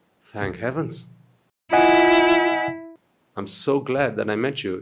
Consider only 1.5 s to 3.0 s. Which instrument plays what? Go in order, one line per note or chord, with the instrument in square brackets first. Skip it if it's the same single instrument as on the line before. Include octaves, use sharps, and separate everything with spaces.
[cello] E4 [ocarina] F4 [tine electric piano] D#5 F#5 G#5